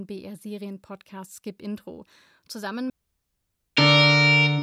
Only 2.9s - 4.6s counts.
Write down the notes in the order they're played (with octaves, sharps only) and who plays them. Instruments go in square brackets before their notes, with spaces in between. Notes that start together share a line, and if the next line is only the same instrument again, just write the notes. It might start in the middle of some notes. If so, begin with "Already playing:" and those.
[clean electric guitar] D3 [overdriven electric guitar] A#4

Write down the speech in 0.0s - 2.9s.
BR-Serien-Podcast Skip Intro, zusammen